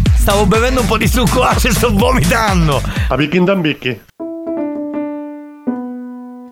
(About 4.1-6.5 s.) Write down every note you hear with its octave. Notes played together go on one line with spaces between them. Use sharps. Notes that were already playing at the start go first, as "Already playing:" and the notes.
E4
E4
D4
D4
D4
B3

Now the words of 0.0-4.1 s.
Stavo bevendo un po' di succo e sto vomitando. A picchi in tambicchi.